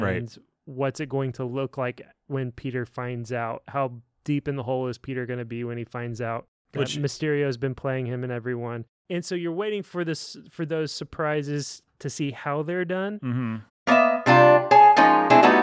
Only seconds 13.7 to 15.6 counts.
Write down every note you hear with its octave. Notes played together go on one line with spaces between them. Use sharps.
A#3 B3 C#5 D#5 E5
C3 G3 D4 F4
G#4 C#5 G#5 A5
F3 G#3 A#3 C#4 D#4
G#3 A3 C4 D4 E4 G#4
G3 A3 B3 D#4 E4 F#4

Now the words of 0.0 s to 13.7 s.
Right. what's it going to look like when Peter finds out how deep in the hole is Peter going to be when he finds out Which- Mysterio's been playing him and everyone and so you're waiting for this for those surprises to see how they're done hmm